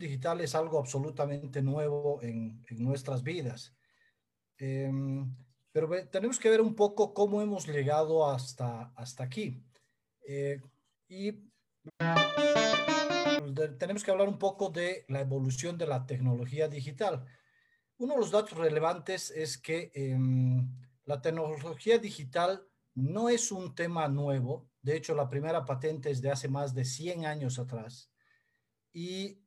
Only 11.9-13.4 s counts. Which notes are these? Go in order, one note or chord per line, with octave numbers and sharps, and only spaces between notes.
E3
D5
D4
A3
D5
D#4
F4
D4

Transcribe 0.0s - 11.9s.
digital es algo absolutamente nuevo en, nuestras vidas. Em, pero tenemos que ver un poco cómo hemos llegado hasta, hasta aquí. Eh, y